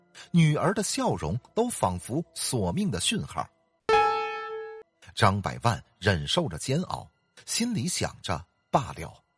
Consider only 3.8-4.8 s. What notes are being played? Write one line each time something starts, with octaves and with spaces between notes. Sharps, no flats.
A4 G#5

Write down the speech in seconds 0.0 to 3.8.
女儿的笑容都仿佛索命的讯号，